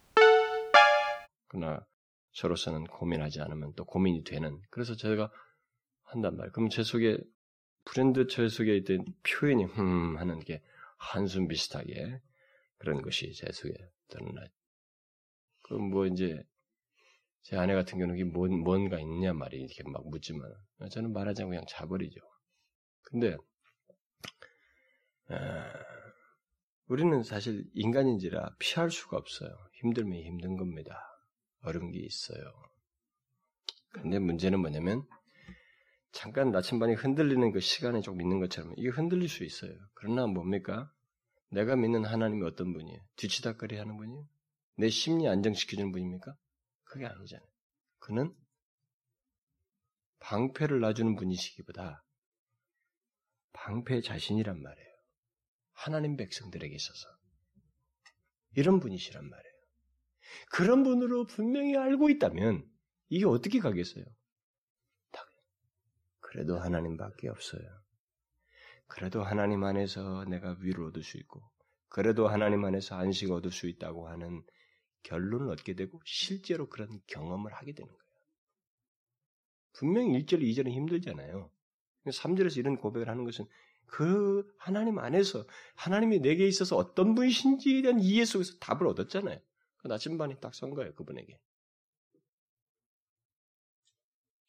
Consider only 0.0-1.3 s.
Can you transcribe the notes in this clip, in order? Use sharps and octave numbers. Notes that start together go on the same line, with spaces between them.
A4 F#5
D5 F5 G#5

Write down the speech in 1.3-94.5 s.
그러나 저로서는 고민하지 않으면 또 고민이 되는 그래서 제가 한단 말이에요. 그럼 제 속에 브랜드 제 속에 있던 표현이 흠 하는 게 한숨 비슷하게 그런 것이 제 속에 드러나. 그럼 뭐 이제 제 아내 같은 경우는 뭔, 뭔가 있냐 말이 이렇게 막 묻지만 저는 않고 그냥 자버리죠. 근데 아, 우리는 사실 인간인지라 피할 수가 없어요. 힘들면 힘든 겁니다. 어려운 게 있어요. 근데 문제는 뭐냐면 잠깐 나침반이 흔들리는 그 시간에 조금 있는 것처럼 이게 흔들릴 수 있어요. 그러나 뭡니까? 내가 믿는 하나님이 어떤 분이에요? 뒤치다거리 하는 분이에요? 내 심리 안정시켜주는 분입니까? 그게 아니잖아요. 그는 방패를 놔주는 분이시기보다 방패 자신이란 말이에요. 하나님 백성들에게 있어서. 이런 분이시란 말이에요. 그런 분으로 분명히 알고 있다면 이게 어떻게 가겠어요? 그래도 하나님밖에 없어요. 그래도 하나님 안에서 내가 위를 얻을 수 있고, 그래도 하나님 안에서 안식 얻을 수 있다고 하는 결론을 얻게 되고, 실제로 그런 경험을 하게 되는 거예요. 분명히 1절, 2절은 힘들잖아요. 3절에서 이런 고백을 하는 것은 그 하나님 안에서 하나님이 내게 있어서 어떤 분이신지에 대한 이해 속에서 답을 얻었잖아요. 그 나침반이 딱 선 거예요, 그분에게.